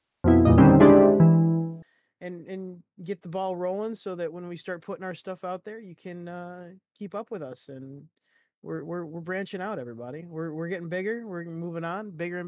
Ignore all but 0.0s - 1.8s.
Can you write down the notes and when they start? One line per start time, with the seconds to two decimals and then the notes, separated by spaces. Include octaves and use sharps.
0.24 F2 B2 E4
0.45 E2 G2 A#2 D#5
0.58 D3 D#3 G3 C4 C#4
0.80 G#3 D4 E4 G4 C5 D5
1.20 E3